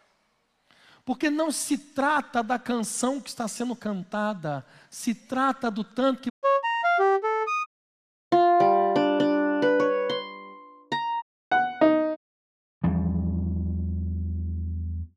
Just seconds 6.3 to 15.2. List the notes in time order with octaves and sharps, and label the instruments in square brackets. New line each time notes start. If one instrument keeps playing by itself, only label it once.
[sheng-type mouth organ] C#5
A#5
F5
G4
A4
D#6
[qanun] F4
G3
D4
D4
B4
C#5
C6
A#5
[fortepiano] F#5
D#4
[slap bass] E2 F3 G3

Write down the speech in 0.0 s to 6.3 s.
Porque não se trata da canção que está sendo cantada, se trata do tanto que